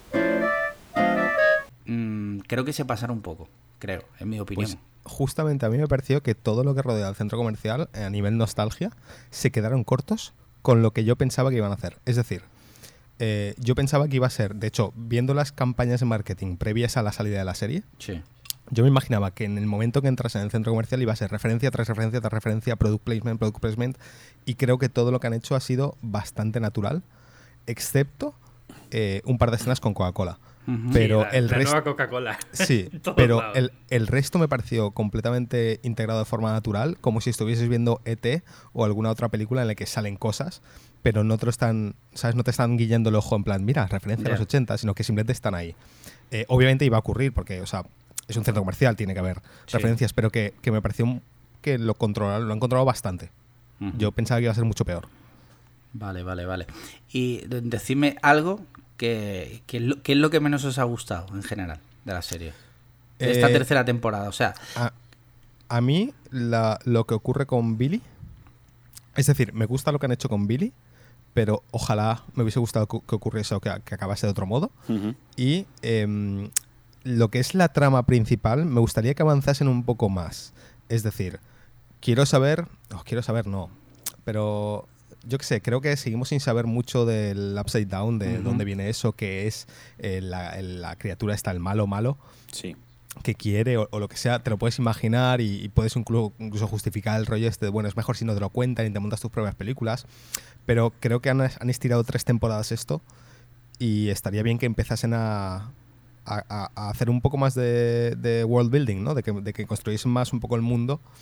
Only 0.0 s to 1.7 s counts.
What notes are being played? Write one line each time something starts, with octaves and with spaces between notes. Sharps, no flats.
F3 A3 C#4 E4 C5 D5
D5 E5
F3 G#3 B3 D4 F4 D#5 F5
D5 E5
C#5 D#5